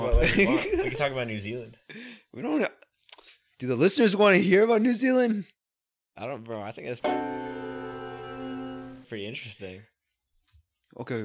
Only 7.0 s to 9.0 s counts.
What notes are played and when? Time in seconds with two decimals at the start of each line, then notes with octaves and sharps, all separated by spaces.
7.04 B2 C4 D4 F#4 A4 D#5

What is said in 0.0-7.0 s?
want, about whatever you want. we can talk about New Zealand. we don't. Do the listeners want to hear about New Zealand? I don't, bro. I think that's